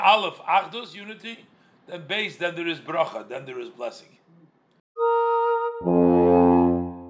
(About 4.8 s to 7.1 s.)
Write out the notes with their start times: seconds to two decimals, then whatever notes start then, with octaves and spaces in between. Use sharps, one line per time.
4.95 A#4 D#6
5.83 F2 G#5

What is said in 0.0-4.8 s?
Aleph Achdus unity then base, then there is bracha, then there is blessing.